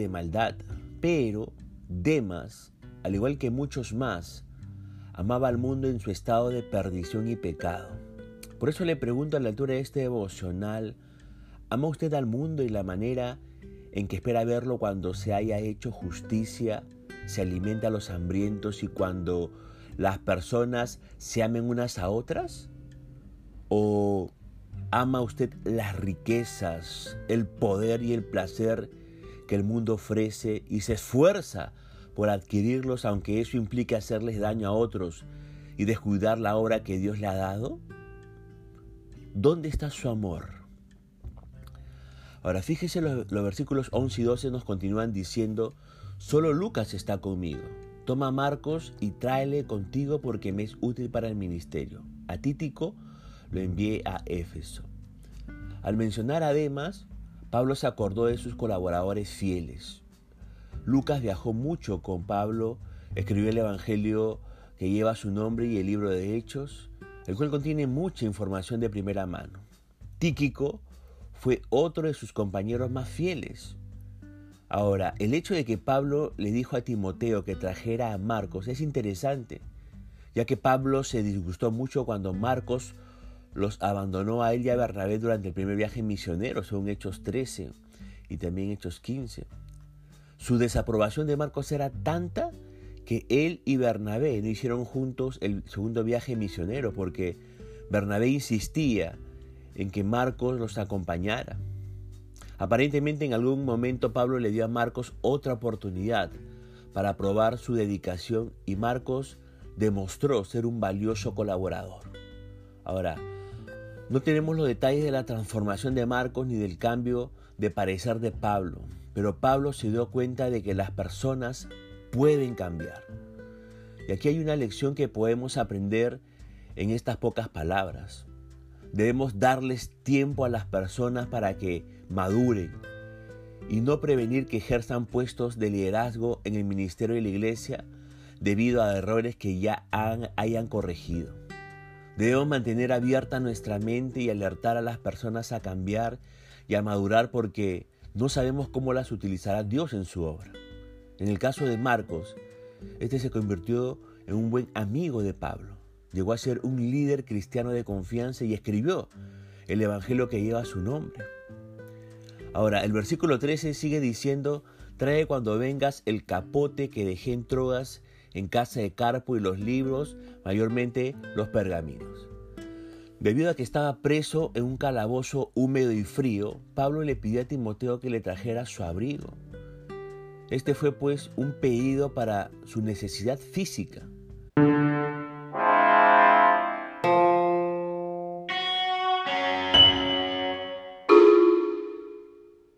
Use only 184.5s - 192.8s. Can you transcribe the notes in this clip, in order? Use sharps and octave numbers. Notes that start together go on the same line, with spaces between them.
D3
F3 G#3 C4 D4 E4
F3
F#4
F#3 C#4
F#7
D4 E4 F4 G#4 A4